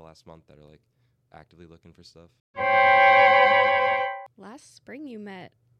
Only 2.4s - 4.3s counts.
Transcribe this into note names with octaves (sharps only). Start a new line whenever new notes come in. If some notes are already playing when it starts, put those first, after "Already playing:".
C5 C#5 G5 B5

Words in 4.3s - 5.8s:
Last spring, you met